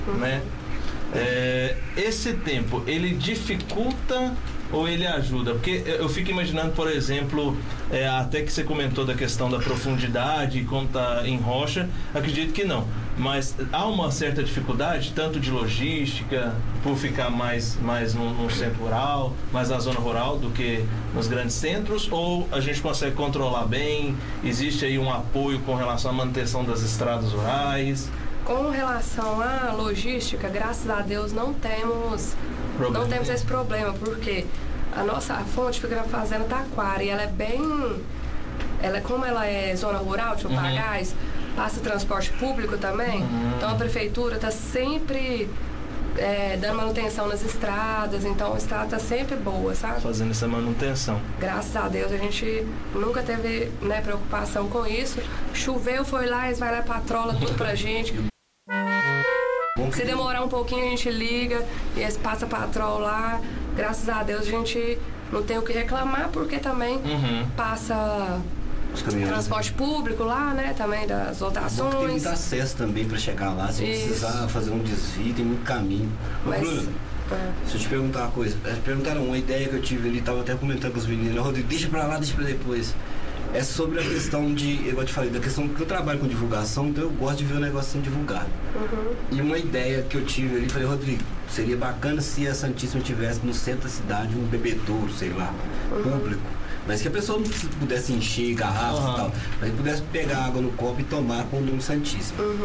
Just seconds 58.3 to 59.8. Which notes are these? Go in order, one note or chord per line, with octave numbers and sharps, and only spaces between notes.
G3 B4 A#5
A#4
C#3
B4 C5
E5